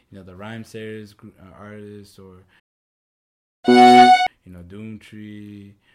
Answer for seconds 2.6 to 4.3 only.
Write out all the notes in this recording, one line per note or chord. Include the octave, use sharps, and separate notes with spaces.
B2 F#5